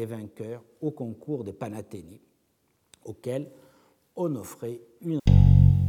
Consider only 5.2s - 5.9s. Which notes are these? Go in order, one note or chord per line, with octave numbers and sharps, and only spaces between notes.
F#1